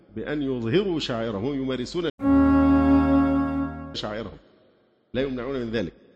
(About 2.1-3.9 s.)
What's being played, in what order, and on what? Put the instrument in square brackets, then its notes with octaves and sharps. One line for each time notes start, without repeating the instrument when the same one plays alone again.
[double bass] D#2 C#4